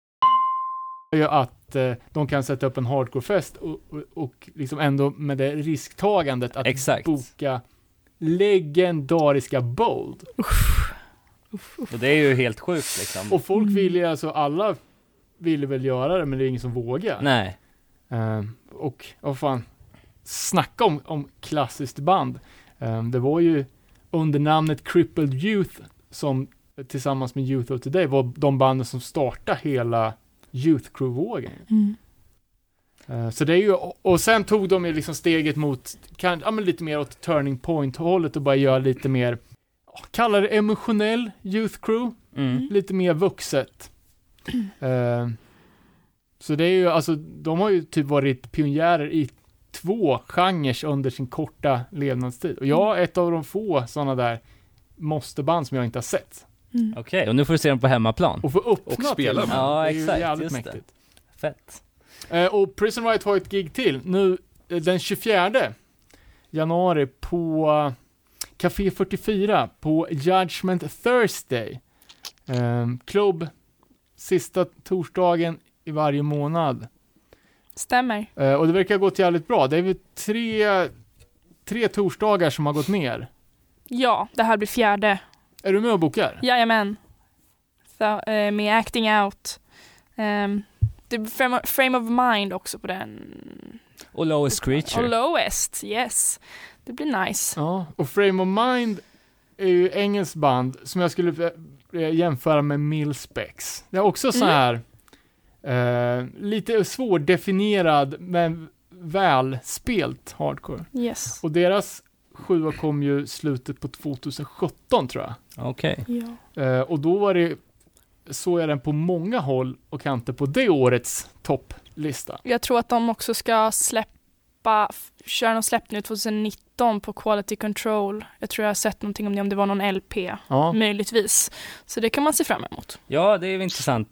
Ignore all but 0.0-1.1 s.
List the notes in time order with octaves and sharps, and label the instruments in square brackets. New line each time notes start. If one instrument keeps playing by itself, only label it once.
[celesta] C6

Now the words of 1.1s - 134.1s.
ju att eh, de kan sätta upp en hardcore-fest och, och, och liksom ändå med det risktagandet att Exakt. boka legendariska Bold. Och det är ju helt sjukt liksom. Och folk Mm. vill ju alltså, alla ville väl göra det men det är ingen som vågar. Nej. Eh, och vad fan, snacka om, om klassiskt band. Eh, det var ju under namnet Crippled Youth som tillsammans med Youth of Today var de banden som startade hela Youth Crew-vågen. Mm. Eh, så det är ju, och- sen tog de ju liksom steget mot, kan, ja men lite mer åt turning point-hållet och bara göra lite mer, kalla det emotionell Youth Crew Mm. lite mer vuxet. Eh, så det är ju, alltså, de har ju typ varit pionjärer i två genrer under sin korta levnadstid. Och jag är ett av de få sådana där måste-band som jag inte har sett. Mm. Okej, och nu får du se dem på hemmaplan. Och få öppna Och spela till med. Ja, det är ju exakt, jävligt just det. mäktigt. Fett. Eh, och Prison Riot har ett gig till nu eh, den 24 januari på Café 44 på Judgment Thursday. Eh, klubb sista torsdagen i varje månad. Stämmer. Eh, och det verkar ha gått jävligt bra. Det är väl tre, tre torsdagar som har gått ner. Ja, det här blir fjärde. Är du med och bokar? Jajamän. Så, eh, med acting out. Um, det blir frame, frame of mind också på den. Och Lowest Och Creature. lowest, yes. Det blir nice. Ja. Och Frame of Mind är ju engelskt band som jag skulle eh, jämföra med Millspex. Det är också så Mm. Eh, lite svårdefinierad men välspelt hardcore. Yes. Och deras sjua kom ju slutet på 2017 tror jag. Okej. Ja. Eh, och då var det, såg jag den på många håll och kanter på det årets topplista. Jag tror att de också ska släppa, f- köra någon släpp nu 2019 på Quality Control. Jag tror jag har sett någonting om det, om det var någon LP. Ja. Möjligtvis. Så det kan man se fram emot. Ja, det är intressant